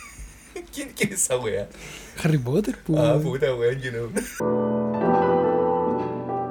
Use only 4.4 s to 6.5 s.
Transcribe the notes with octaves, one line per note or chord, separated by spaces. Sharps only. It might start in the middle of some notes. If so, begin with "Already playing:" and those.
Already playing: E2 B2 A3 D4 B4
A5
F2 C3 F3 B3 G4 G5
B4 B5
A4 A5
B2 G3 B3 D4
G4 G5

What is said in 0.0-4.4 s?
¿quién, ¿Quién es esa wea? Harry Potter, pues. Ah, puta wea, yo no.